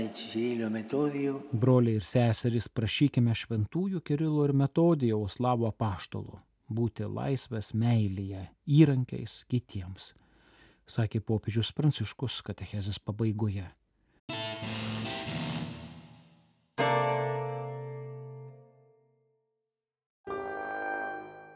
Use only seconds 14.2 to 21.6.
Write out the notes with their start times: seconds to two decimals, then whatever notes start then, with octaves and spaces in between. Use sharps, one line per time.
14.30 E4 A4
14.63 A2 F3
15.04 E4 G4
15.27 E2 A#2
16.78 C3 A#3 A4 D5
20.27 G#1 G4 G5 D6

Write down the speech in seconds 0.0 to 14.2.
Broliai ir seserys, prašykime šventųjų Kirilo ir Metodijaus slavo paštolų būti laisvės meilėje, įrankiais kitiems, sakė popiežius Pranciškus katechezės pabaigoje.